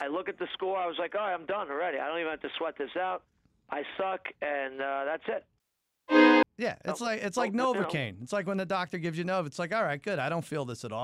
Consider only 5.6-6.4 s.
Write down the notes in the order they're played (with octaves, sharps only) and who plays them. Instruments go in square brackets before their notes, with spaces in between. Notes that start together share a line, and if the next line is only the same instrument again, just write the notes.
[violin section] B3 D#4 G#4 C5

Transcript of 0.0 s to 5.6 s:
I look at the score. I was like, all right, I'm done already. I don't even have to sweat this out. I suck, and uh, that's it.